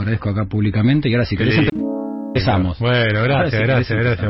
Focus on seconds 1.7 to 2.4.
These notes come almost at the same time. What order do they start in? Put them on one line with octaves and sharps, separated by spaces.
D#4 A3 C#4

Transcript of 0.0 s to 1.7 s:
agradezco acá públicamente. Y ahora si Qué querés lindo.